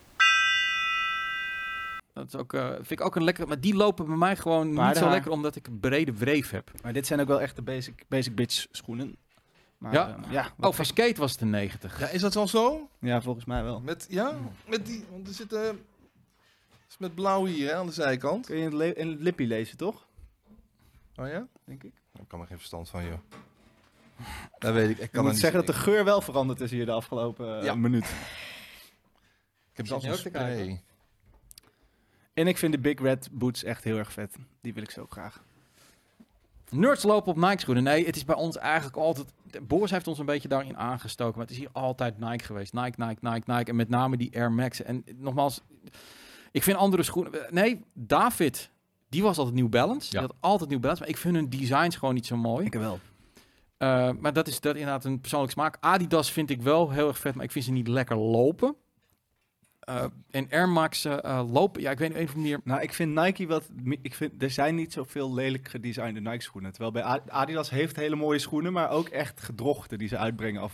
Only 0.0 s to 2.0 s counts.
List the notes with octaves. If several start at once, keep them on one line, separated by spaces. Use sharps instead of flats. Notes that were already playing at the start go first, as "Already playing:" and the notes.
E6 G6 B6 D#7 F7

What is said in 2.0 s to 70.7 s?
Dat is ook, eh, vind ik ook een lekker. Maar die lopen bij mij gewoon niet zo lekker omdat ik een brede wreef heb. Maar dit zijn ook wel echt de basic, basic bitch schoenen. Maar, Ja. eh, ja, Oh, van skate was het een 90. Ja, is dat al zo? ja, volgens mij wel. Met, ja, met die, want er zit, eh, is met blauw hier hè, aan de zijkant. Kun je in het, le- in het lippie lezen, toch? Oh ja? Denk ik. Ik kan er geen verstand van, joh. Dat weet ik. Ik kan moet zeggen dat de geur wel veranderd is hier de afgelopen eh, Ja. minuut. Ik heb zelfs een spray. En ik vind de Big Red Boots echt heel erg vet. Die wil ik zo graag. Nerds lopen op Nike schoenen. Nee, het is bij ons eigenlijk altijd... Boris heeft ons een beetje daarin aangestoken. Maar het is hier altijd Nike geweest. Nike, Nike, Nike, Nike. En met name die Air Max. En nogmaals, ik vind andere schoenen... Nee, David, die was altijd New Balance. Ja. Die had altijd New Balance. Maar ik vind hun designs gewoon niet zo mooi. Ik wel. Eh, maar dat is dat inderdaad een persoonlijk smaak. Adidas vind ik wel heel erg vet, maar ik vind ze niet lekker lopen. Eh, en Air Max eh, eh, lopen, ja, ik weet niet, een of andere manier... Nou, ik vind Nike wat... Ik vind, er zijn niet zoveel lelijk gedesignde Nike-schoenen. Terwijl bij Adidas heeft hele mooie schoenen, maar ook echt gedrochten die ze uitbrengen af